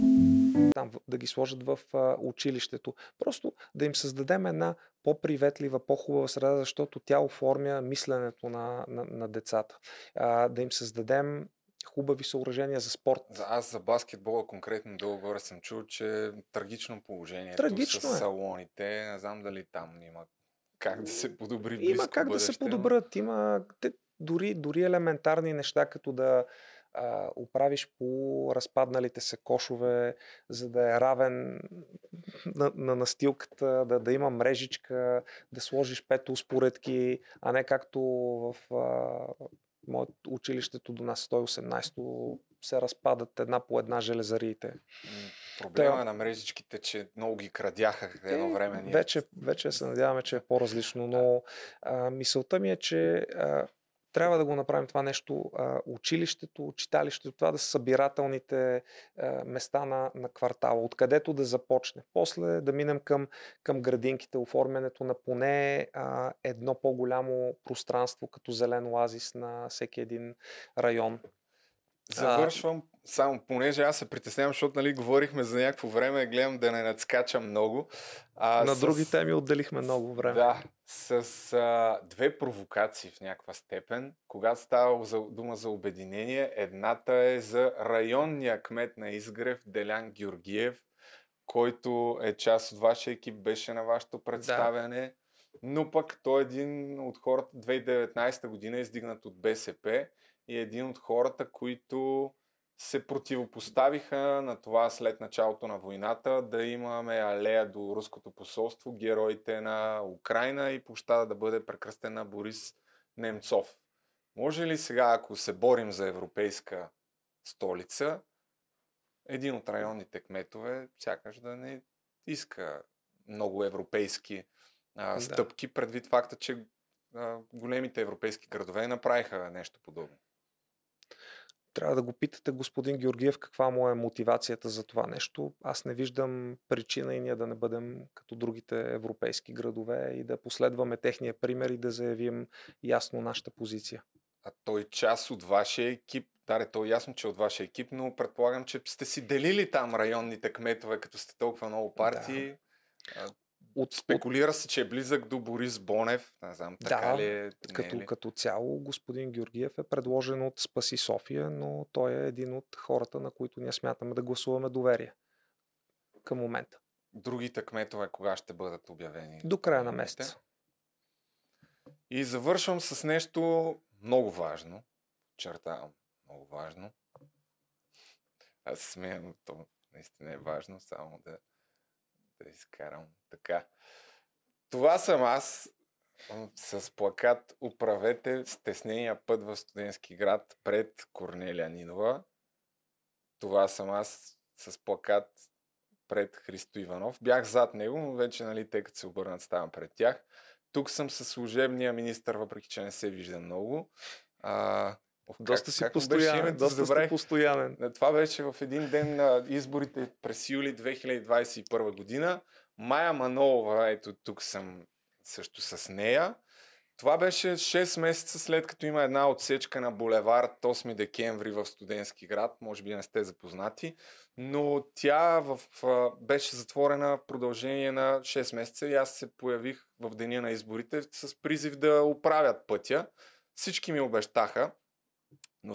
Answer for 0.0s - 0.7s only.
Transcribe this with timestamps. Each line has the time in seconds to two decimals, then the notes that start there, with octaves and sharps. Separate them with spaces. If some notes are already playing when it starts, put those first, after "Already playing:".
Already playing: A3 C4
0.16 G2 F3
0.55 A2 E3 B3 D4